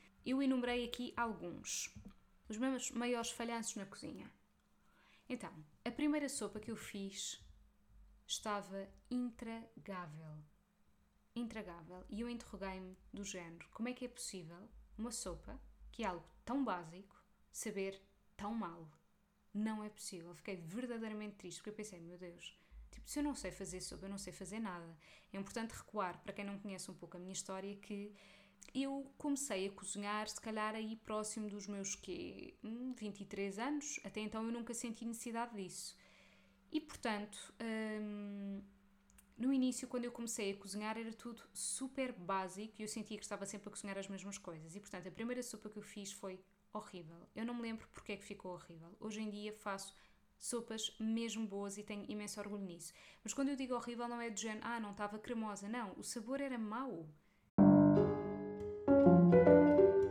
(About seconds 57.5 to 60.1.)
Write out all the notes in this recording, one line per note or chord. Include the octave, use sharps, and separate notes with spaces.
G1
G#4
C#4
F3
B4
D4
G4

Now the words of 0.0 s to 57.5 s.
eu enumerei aqui alguns. Os meus maiores falhanços na cozinha. Então, a primeira sopa que eu fiz estava intragável intragável e eu interroguei-me do género: como é que é possível uma sopa, que é algo tão básico, saber tão mal? Não é possível. Fiquei verdadeiramente triste porque eu pensei: meu Deus, tipo, se eu não sei fazer sopa, eu não sei fazer nada. É importante recuar, para quem não conhece um pouco a minha história, que eu comecei a cozinhar, se calhar aí próximo dos meus quê? 23 hum, anos. Até então eu nunca senti necessidade disso. E portanto. Hum, no início, quando eu comecei a cozinhar, era tudo super básico e eu sentia que estava sempre a cozinhar as mesmas coisas. E portanto, a primeira sopa que eu fiz foi horrível. Eu não me lembro porque é que ficou horrível. Hoje em dia faço sopas mesmo boas e tenho imenso orgulho nisso. Mas quando eu digo horrível, não é de género, ah, não estava cremosa. Não, o sabor era mau.